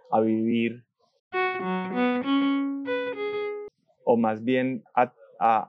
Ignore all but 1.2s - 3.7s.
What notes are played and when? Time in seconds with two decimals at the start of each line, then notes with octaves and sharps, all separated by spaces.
1.33 F#4
1.64 F#3
1.94 B3
2.25 C#4
2.86 B4
3.16 G#4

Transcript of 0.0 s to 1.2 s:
vivir